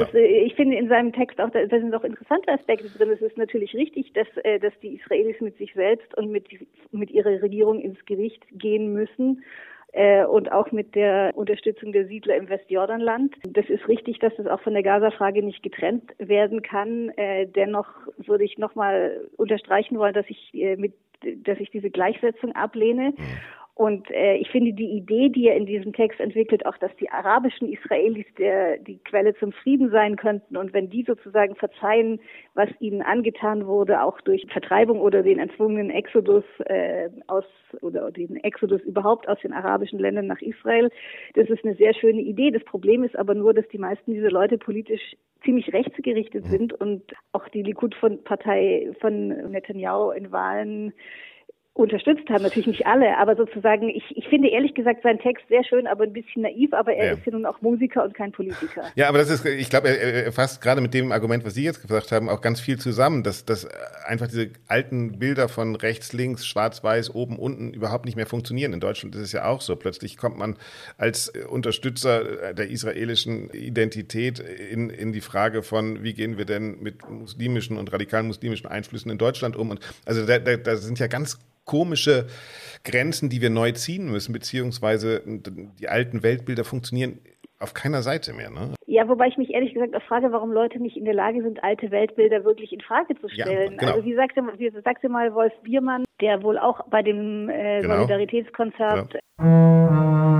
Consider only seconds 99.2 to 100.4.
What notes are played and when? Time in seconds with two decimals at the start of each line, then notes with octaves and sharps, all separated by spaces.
99.41 E3
99.91 D#3